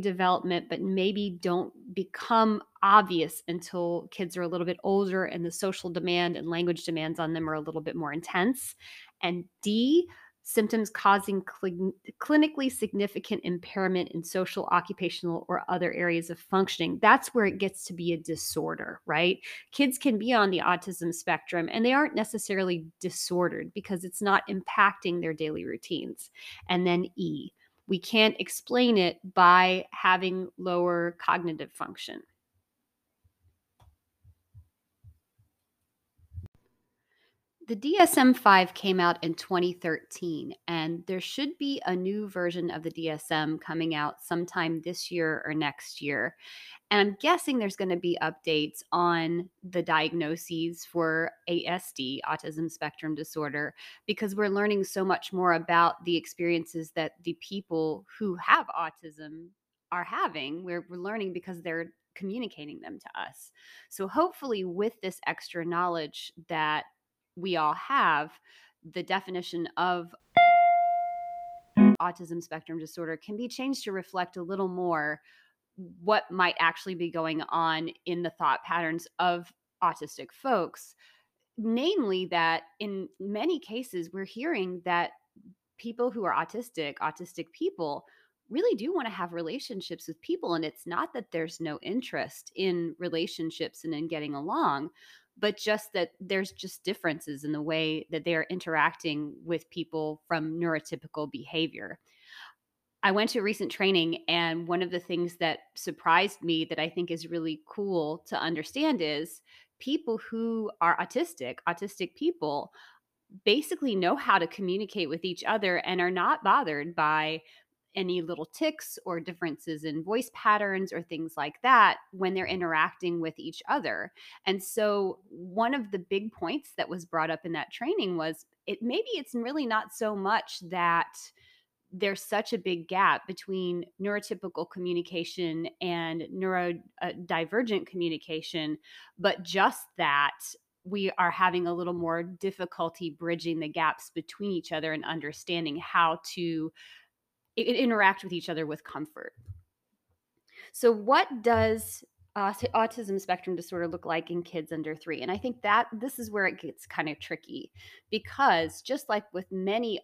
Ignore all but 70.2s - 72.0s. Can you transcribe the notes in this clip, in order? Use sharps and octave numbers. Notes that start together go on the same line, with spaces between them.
F5
G#3 B3 F#4